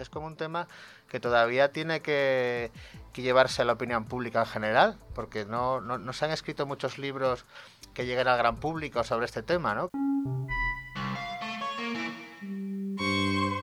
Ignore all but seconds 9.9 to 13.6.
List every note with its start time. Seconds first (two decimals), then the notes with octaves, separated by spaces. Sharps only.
9.94 C#4
10.25 C3
10.50 E1 B5
10.96 C2
11.15 F5
11.41 A3
11.61 C#5
11.78 A#3
11.95 E3
12.42 G3
12.99 G2 C5 C#6